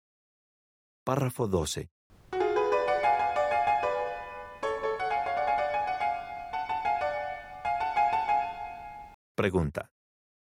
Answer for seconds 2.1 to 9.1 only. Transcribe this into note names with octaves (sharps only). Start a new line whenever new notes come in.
F#4
F4 G#4
G#4 B4
B4 D5
D5 F#5
F5 G#5
F5 G#5
D5 F#5
F5 G#5
F5 G#5
B4 D5
A4 C#5
A4 C#5
F#5
F5 G#5
C#5 F5
D5 F#5
F5 G#5
D5 F#5
G#5
F#5
F5 G#5
F#5 A5
F#5 A5
F5 G#5
D5 F#5
F5 G#5
F#5 A5
F5 G#5
F#5 A5
F5 G#5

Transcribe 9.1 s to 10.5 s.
Pregunta.